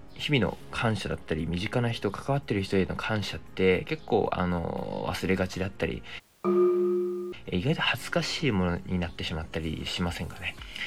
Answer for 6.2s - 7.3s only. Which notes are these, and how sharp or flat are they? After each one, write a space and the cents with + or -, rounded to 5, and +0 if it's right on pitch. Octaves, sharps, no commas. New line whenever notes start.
G3 +0 F4 +40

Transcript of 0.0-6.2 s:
日々の感謝だったり、身近な人、関わってる人への感謝って結構、あの、忘れがちだったり、